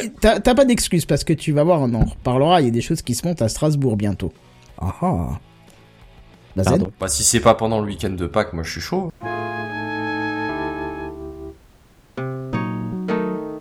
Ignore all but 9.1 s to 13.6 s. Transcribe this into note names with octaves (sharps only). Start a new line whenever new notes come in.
A2 A3 F4 G#4 G#5
D#4 A4
D2 E4 G4
C3
A#2 F#3 D#4 C#5
F#3
D#3 A3 D#4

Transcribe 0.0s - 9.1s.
Mais t'as pas d'excuse parce que tu vas voir, on en reparlera. Il y a des choses qui se montent à Strasbourg bientôt. Ah ah. Pardon. Bah si c'est pas pendant le week-end de Pâques, moi je suis chaud.